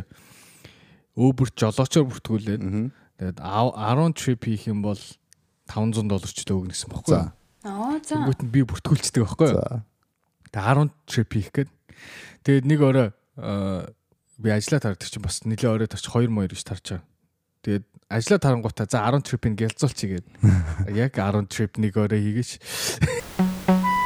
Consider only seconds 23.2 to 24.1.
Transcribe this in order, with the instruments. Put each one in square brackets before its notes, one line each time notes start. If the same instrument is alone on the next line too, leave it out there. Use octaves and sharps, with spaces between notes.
[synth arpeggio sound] F#3
F#3
[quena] B5